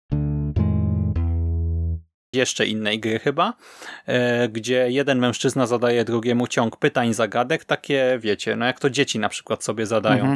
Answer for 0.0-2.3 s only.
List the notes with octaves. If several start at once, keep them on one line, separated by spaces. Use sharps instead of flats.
D2 D3
F2 A2 D#3 G#3
E2